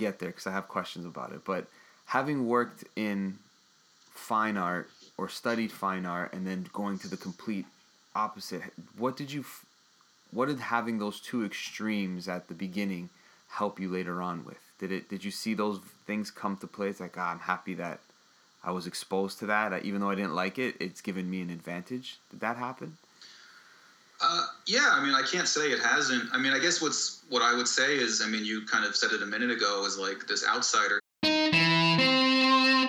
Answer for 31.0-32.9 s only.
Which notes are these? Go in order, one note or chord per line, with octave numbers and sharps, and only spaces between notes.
D#4
E3
C4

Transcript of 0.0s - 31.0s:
get there because I have questions about it. But having worked in fine art or studied fine art and then going to the complete opposite, what did you, what did having those two extremes at the beginning help you later on with? Did it? Did you see those things come to play? It's like ah, I'm happy that I was exposed to that, even though I didn't like it. It's given me an advantage. Did that happen? Uh, yeah, I mean, I can't say it hasn't. I mean, I guess what's what I would say is, I mean, you kind of said it a minute ago, is like this outsider